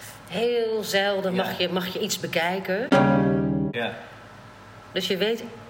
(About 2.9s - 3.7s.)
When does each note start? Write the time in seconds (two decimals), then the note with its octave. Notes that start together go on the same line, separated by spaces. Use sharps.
2.92 D#2 C#3 G3 C#4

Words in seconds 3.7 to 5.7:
Ja. Dus je weet